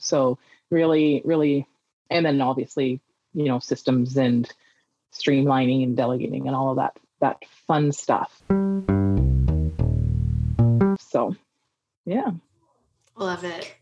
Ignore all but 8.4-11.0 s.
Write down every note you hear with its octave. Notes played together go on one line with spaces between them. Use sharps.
G3
G2
C2
D#2
D#1
A#2
G3